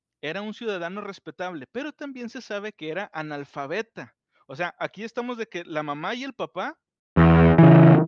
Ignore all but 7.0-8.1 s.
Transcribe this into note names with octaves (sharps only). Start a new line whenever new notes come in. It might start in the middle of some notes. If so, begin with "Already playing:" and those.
E2
C#3 E3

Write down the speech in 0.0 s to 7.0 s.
Era un ciudadano respetable, pero también se sabe que era analfabeta. O sea, aquí estamos de que la mamá y el papá